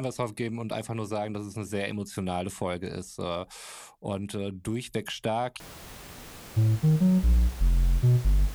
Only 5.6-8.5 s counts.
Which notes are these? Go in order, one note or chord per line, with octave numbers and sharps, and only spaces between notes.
A2
D#3
F#3
A#1
F1
B2
G1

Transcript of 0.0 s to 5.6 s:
Hinweis drauf geben und einfach nur sagen, dass es eine sehr emotionale Folge ist äh, und äh, durchweg stark.